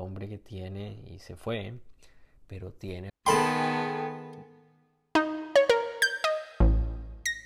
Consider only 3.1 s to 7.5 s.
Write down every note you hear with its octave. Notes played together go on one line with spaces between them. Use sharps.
D#3 B3 G#4 A4 G5 A5 B5 C6
D#4
C#5
A#4
G6
D#5
A1
A#6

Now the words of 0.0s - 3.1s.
hombre que tiene y se fue pero tiene